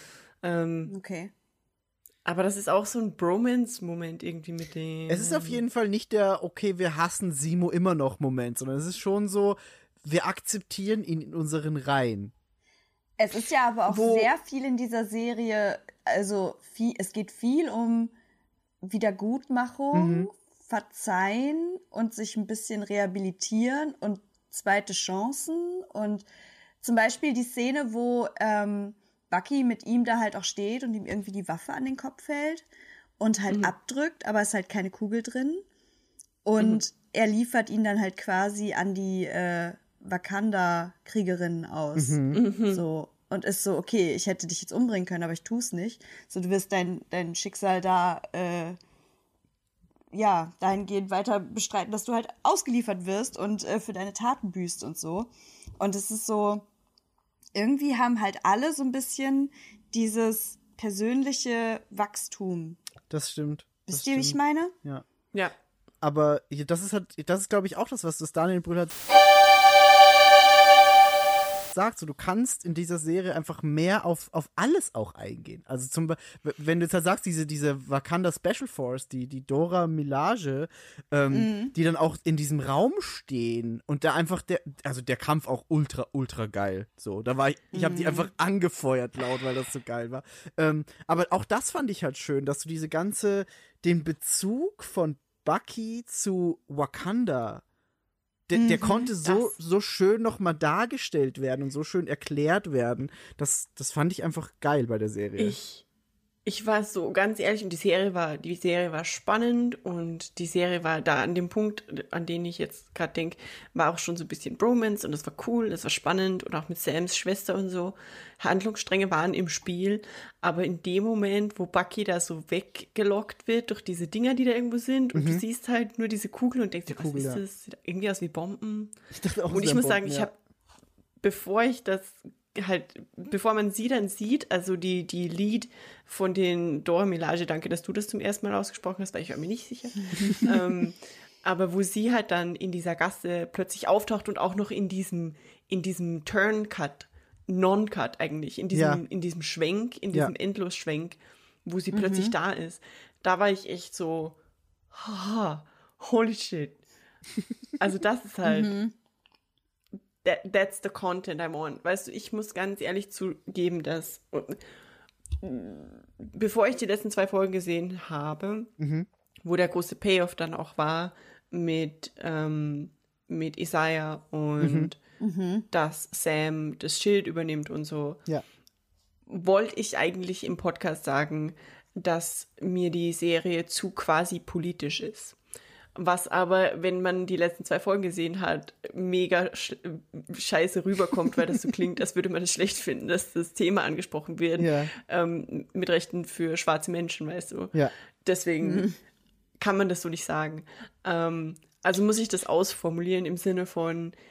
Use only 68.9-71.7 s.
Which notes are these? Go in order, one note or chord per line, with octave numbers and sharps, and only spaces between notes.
D5 G5